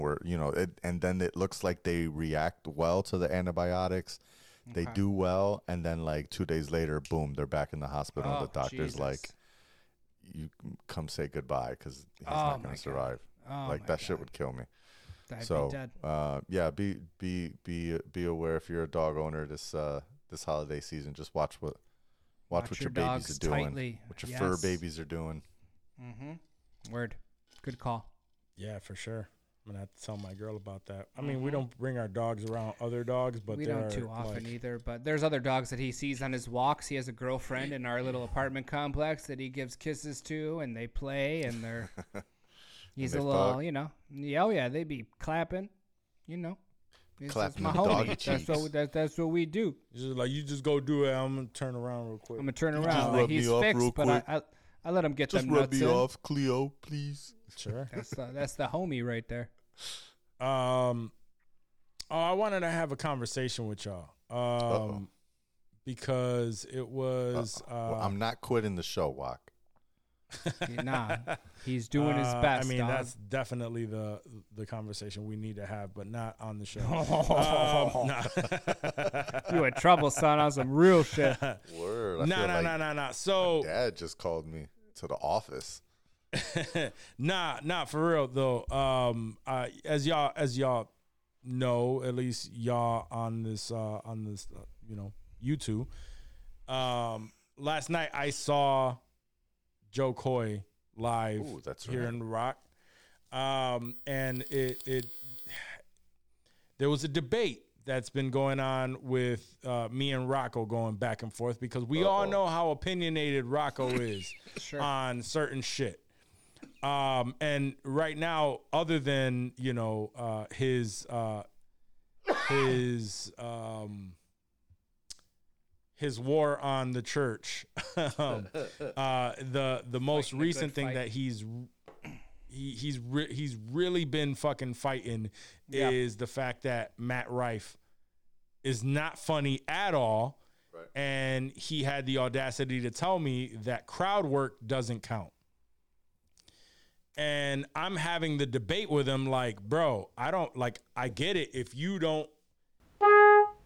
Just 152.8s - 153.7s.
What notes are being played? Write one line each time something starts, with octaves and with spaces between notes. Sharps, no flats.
G#4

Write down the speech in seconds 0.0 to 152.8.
Where you know, it, and then it looks like they react well to the antibiotics. They Okay. do well, and then like two days later, boom, they're back in the hospital. Oh, the doctor's Jesus. like, "You come say goodbye because he's Oh, not going to survive." Oh, like my that shit would kill me. I'd so, be dead. uh, yeah, be be be be aware if you're a dog owner this uh this holiday season. Just watch what watch, Watch what your your, babies dogs are doing, tightly. what your fur babies are doing. Mm-hmm. Word. Good call. Yeah, for sure. I'm gonna have to tell my girl about that. I mean, we don't bring our dogs around other dogs, but Mm-hmm. we there don't are, too often like- either, but there's other dogs that he sees on his walks. He has a girlfriend in our little apartment complex that he gives kisses to, and they play, and they're. He's they a little, fuck? you know. Yeah, oh yeah, they'd be clapping, you know. It's, Clapping it's my the homie. doggy That's cheeks. what that, that's what we do. It's just like you just go do it. I'm gonna turn around real quick. I'm gonna turn just around like rub me he's off real fixed, but I, quick. I I let him get Just them rub nuts me in. off, Cleo, please. sure. That's the, that's the homie right there. Um, oh, I wanted to have a conversation with y'all. Um, because it was. Uh, Well, I'm not quitting the show, Wak. Nah, he's doing his uh, best. I mean, dog. that's definitely the the conversation we need to have, but not on the show. um, nah. you in trouble, son. On some real shit. Word. I Nah, feel nah, like nah, nah, nah. So, Dad just called me to the office. nah, nah, for real though. Um, uh, as y'all, as y'all know, at least y'all on this, uh, on this, uh, you know, YouTube. Um, last night I saw Jo Koy live Ooh, that's here right. in Rock, um, and it it there was a debate that's been going on with uh, me and Rocco going back and forth because we all know how opinionated Rocco is on certain shit. Um, and right now, other than you know uh, his uh, his um, his war on the church, um, uh, the the most Fighting recent thing fight. that he's he he's re- he's really been fucking fighting Yeah. is the fact that Matt Rife is not funny at all, and he had the audacity to tell me that crowd work doesn't count. And I'm having the debate with him, like, bro, I don't like. I get it if you don't